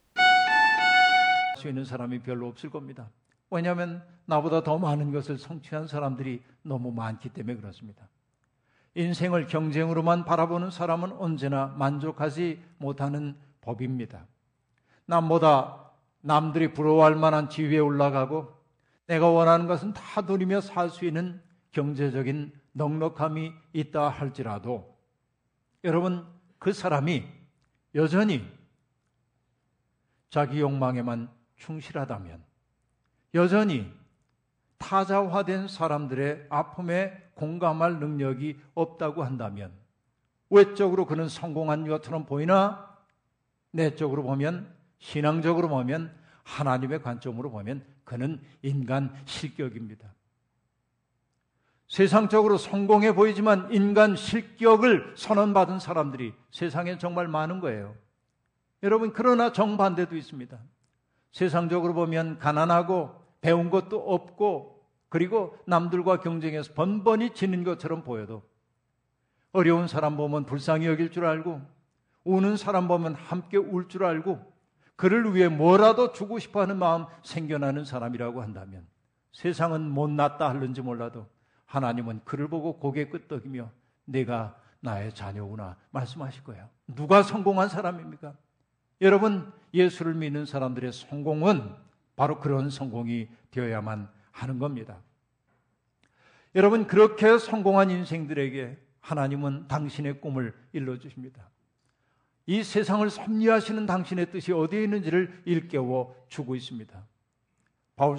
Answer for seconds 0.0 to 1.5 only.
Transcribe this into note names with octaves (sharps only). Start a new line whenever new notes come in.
F#5
A5
F#5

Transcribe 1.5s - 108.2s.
수 있는 사람이 별로 없을 겁니다. 왜냐하면 나보다 더 많은 것을 성취한 사람들이 너무 많기 때문에 그렇습니다. 인생을 경쟁으로만 바라보는 사람은 언제나 만족하지 못하는 법입니다. 남보다 남들이 부러워할 만한 지위에 올라가고 내가 원하는 것은 다 누리며 살수 있는 경제적인 넉넉함이 있다 할지라도 여러분 그 사람이 여전히 자기 욕망에만 충실하다면 여전히 타자화된 사람들의 아픔에 공감할 능력이 없다고 한다면 외적으로 그는 성공한 것처럼 보이나 내적으로 보면 신앙적으로 보면 하나님의 관점으로 보면 그는 인간 실격입니다. 세상적으로 성공해 보이지만 인간 실격을 선언받은 사람들이 세상에 정말 많은 거예요. 여러분, 그러나 정반대도 있습니다. 세상적으로 보면 가난하고 배운 것도 없고 그리고 남들과 경쟁해서 번번이 지는 것처럼 보여도 어려운 사람 보면 불쌍히 여길 줄 알고 우는 사람 보면 함께 울줄 알고 그를 위해 뭐라도 주고 싶어 하는 마음 생겨나는 사람이라고 한다면 세상은 못났다 할는지 몰라도 하나님은 그를 보고 고개 끄덕이며 내가 나의 자녀구나 말씀하실 거예요. 누가 성공한 사람입니까? 여러분, 예수를 믿는 사람들의 성공은 바로 그런 성공이 되어야만 하는 겁니다. 여러분, 그렇게 성공한 인생들에게 하나님은 당신의 꿈을 일러주십니다. 이 세상을 섭리하시는 당신의 뜻이 어디에 있는지를 일깨워 주고 있습니다. 바울